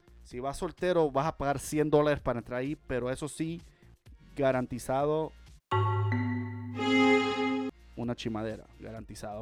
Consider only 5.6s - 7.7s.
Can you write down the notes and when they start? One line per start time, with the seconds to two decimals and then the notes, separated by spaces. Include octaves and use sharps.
5.71 G#2 F#4 C#6
6.12 B3
6.75 C4 G#4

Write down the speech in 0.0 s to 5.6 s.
Si vas soltero, vas a pagar 100 dólares para entrar ahí, pero eso sí, garantizado